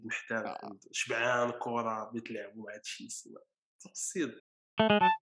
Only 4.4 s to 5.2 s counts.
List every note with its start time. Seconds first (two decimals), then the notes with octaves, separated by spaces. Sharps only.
4.80 A3
4.90 G#3
5.01 F#3 A5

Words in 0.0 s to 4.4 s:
محتاج آه. شبعان كرة بغيت نلعبوا مع تشيلسي السيد